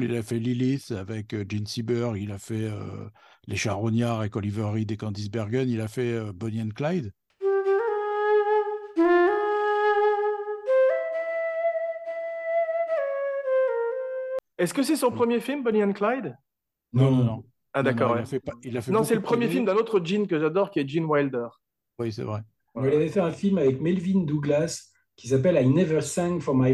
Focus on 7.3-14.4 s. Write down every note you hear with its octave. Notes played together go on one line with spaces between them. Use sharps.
G4
G4
A#4
G#4
E4
F4
G#4
C5
E5
E5
E5
E5
C#5
C5
A#4
C5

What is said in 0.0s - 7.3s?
Il a fait Lilith avec euh, Gene Sieber. Il a fait euh, Les Charognards avec Oliver Reed et Candice Bergen. Il a fait euh, Bonnie and Clyde.